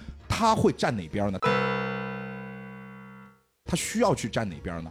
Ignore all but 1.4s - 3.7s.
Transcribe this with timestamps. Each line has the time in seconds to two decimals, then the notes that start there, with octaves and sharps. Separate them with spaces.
1.43 C2 B4 E6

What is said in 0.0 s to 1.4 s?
他会站哪边呢？